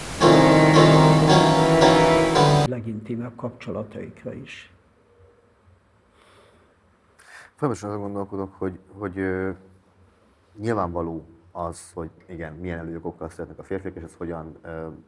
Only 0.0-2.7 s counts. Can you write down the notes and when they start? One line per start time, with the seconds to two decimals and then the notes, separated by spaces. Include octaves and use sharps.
0.21 C2 A#2 D#3 F3 A3 C#4
0.74 C2 A#2 F3 A3 C#4
1.27 F#2 D#3 E3 F#3 A#3 C#4
1.81 F#2 D#3 F#3 A#3 C#4
2.35 F#2 D3 G3 B3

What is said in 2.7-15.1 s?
legintimebb kapcsolataikra is. Folyamatosan azon gondolkodok, hogy, hogy nyilvánvaló az, hogy igen, milyen előjogokkal szeretnek a férfiak, és ez hogyan